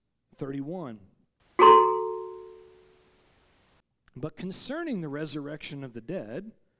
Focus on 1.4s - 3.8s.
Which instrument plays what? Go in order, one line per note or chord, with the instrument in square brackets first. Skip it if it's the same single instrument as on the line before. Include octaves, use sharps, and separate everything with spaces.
[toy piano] F#4 G#4 A4 A#5 C6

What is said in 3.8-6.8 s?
but concerning the resurrection of the dead,